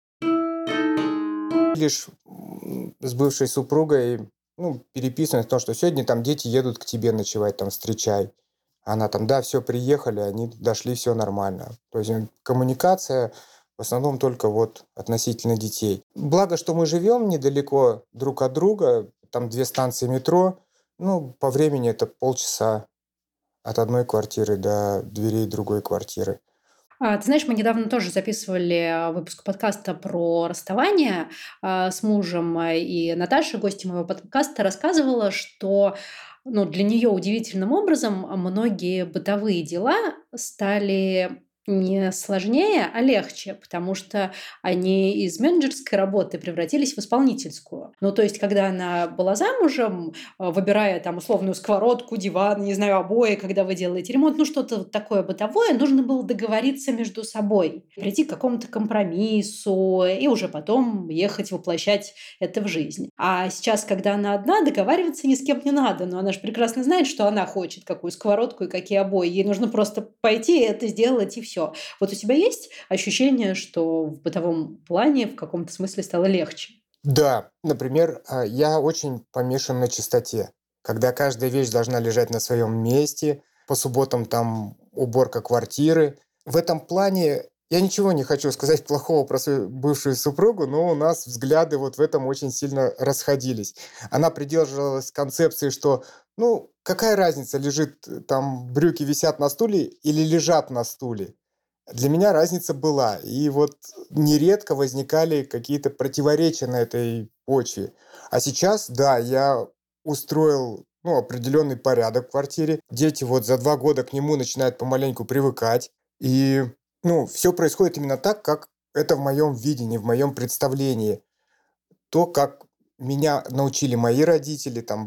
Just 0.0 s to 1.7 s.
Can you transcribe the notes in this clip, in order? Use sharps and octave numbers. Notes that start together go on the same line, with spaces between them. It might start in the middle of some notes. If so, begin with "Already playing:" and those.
E4
D#4 A4 D#5
G#3
E4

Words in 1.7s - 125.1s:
лишь с бывшей супругой ну, переписываем о том, что сегодня там дети едут к тебе ночевать, там, встречай. Она там, да, все, приехали, они дошли, все нормально. То есть коммуникация в основном только вот относительно детей. Благо, что мы живем недалеко друг от друга, там две станции метро, ну, по времени это полчаса от одной квартиры до дверей другой квартиры. А, ты знаешь, мы недавно тоже записывали выпуск подкаста про расставание а, с мужем, и Наташа, гостья моего подкаста, рассказывала, что ну, для нее удивительным образом многие бытовые дела стали не сложнее, а легче, потому что они из менеджерской работы превратились в исполнительскую. Ну, то есть, когда она была замужем, э, выбирая там условную сковородку, диван, не знаю, обои, когда вы делаете ремонт, ну, что-то такое бытовое, нужно было договориться между собой, прийти к какому-то компромиссу и уже потом ехать воплощать это в жизнь. А сейчас, когда она одна, договариваться ни с кем не надо, но она же прекрасно знает, что она хочет, какую сковородку и какие обои. Ей нужно просто пойти это сделать, и все все. Вот у тебя есть ощущение, что в бытовом плане в каком-то смысле стало легче? Да, например, а, я очень помешан на чистоте. Когда каждая вещь должна лежать на своем месте, по субботам там уборка квартиры. В этом плане я ничего не хочу сказать плохого про свою бывшую супругу, но у нас взгляды вот в этом очень сильно расходились. Она придерживалась концепции, что, ну, какая разница, лежит там брюки висят на стуле или лежат на стуле. Для меня разница была. И вот нередко возникали какие-то противоречия на этой почве. А сейчас, да, я устроил ну, определенный порядок в квартире. Дети вот за два года к нему начинают помаленьку привыкать. И ну, все происходит именно так, как это в моем видении, в моем представлении. То, как меня научили мои родители, там